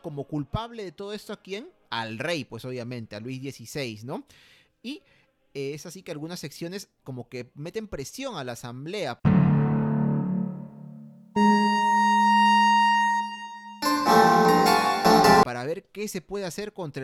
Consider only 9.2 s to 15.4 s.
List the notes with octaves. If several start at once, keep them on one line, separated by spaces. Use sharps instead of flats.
D3 F#3 A3
G#3 A#5
D4 C5
A#2 E3 F3 G3 A3
G2 A#5
F5 F#5 G#5 A5 C#6 D6
A2 E3 F3 G3 D4
C3 G#3 G4 D5 F5 A5